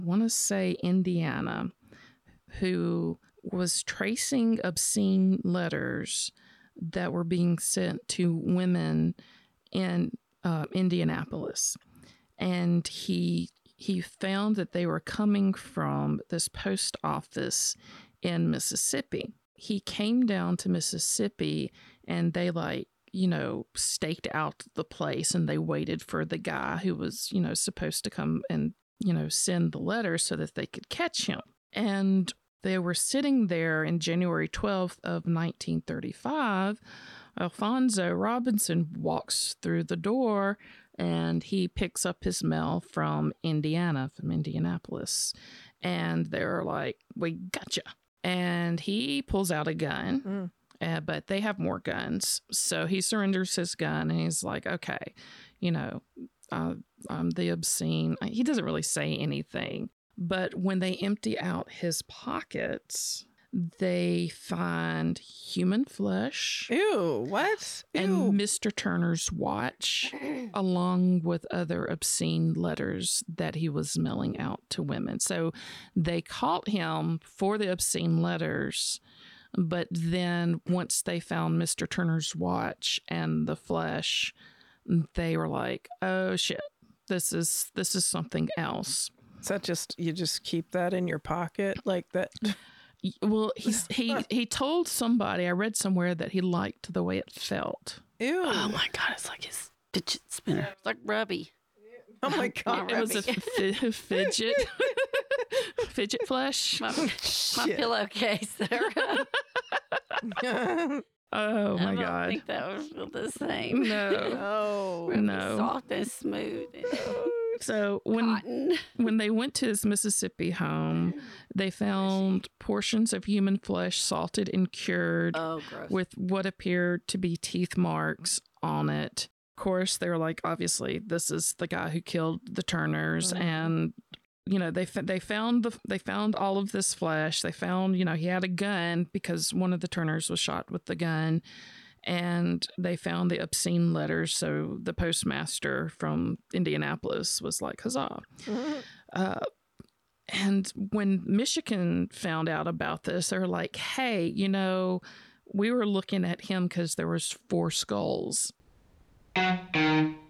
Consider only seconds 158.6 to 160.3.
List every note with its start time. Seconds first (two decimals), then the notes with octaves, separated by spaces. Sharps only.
159.37 F#3
159.75 D#3